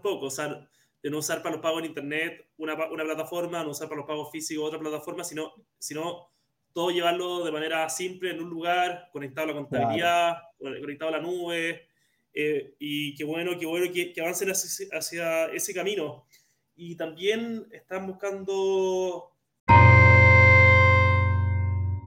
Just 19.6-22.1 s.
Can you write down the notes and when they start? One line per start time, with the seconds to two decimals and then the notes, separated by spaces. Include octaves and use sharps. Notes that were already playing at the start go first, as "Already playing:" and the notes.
19.69 F#2 A#2 C5 A#5